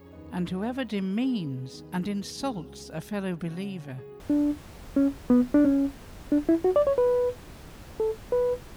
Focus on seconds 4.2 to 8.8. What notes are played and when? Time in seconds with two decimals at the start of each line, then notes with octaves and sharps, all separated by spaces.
4.30 D4
4.96 C#4
5.30 B3
5.54 D4
5.65 C#4
6.32 D4
6.49 E4
6.64 F#4
6.76 D5
6.87 C#5
6.98 B4
8.00 A4
8.32 B4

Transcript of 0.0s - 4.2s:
And whoever demeans and insults a fellow believer